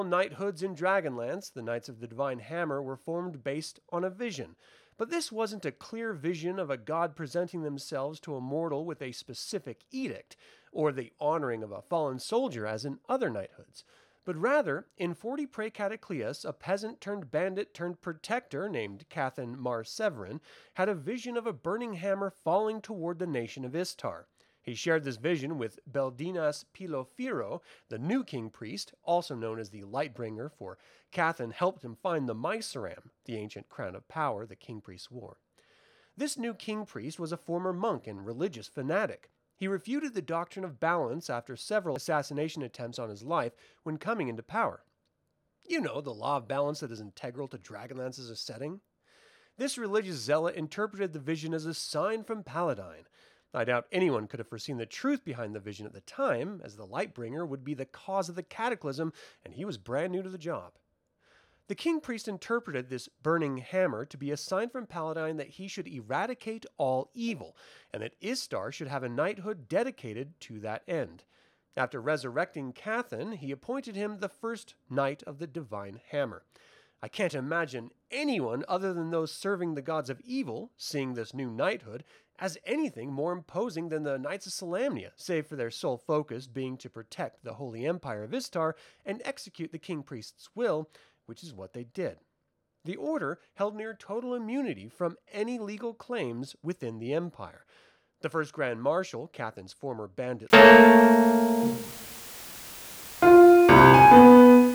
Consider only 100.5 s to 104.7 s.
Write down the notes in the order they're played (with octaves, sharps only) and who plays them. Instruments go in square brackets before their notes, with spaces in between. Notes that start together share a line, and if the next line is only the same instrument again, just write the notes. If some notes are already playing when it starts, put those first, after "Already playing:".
[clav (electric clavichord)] A3 A#3 C#5 A5
[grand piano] F4
C2
G#5
B3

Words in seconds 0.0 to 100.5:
knighthoods in Dragonlance, the Knights of the Divine Hammer were formed based on a vision. But this wasn't a clear vision of a god presenting themselves to a mortal with a specific edict, or the honoring of a fallen soldier as in other knighthoods. But rather, in 40 Pre-Cataclysm, a peasant turned bandit turned protector named Cathan Mar Severin had a vision of a burning hammer falling toward the nation of Istar. He shared this vision with Beldinas Pilofiro, the new king priest, also known as the Lightbringer, for Cathan helped him find the Myceram, the ancient crown of power the king priest wore. This new king priest was a former monk and religious fanatic. He refuted the doctrine of balance after several assassination attempts on his life when coming into power. You know, the law of balance that is integral to Dragonlance's setting. This religious zealot interpreted the vision as a sign from Paladine, I doubt anyone could have foreseen the truth behind the vision at the time, as the Lightbringer would be the cause of the cataclysm, and he was brand new to the job. The king priest interpreted this burning hammer to be a sign from Paladine that he should eradicate all evil, and that Istar should have a knighthood dedicated to that end. After resurrecting Cathan, he appointed him the first knight of the divine hammer. I can't imagine anyone other than those serving the gods of evil seeing this new knighthood as anything more imposing than the Knights of Solamnia, save for their sole focus being to protect the Holy Empire of Istar and execute the King Priest's will, which is what they did. The Order held near total immunity from any legal claims within the Empire. The first Grand Marshal, Cathan's former bandit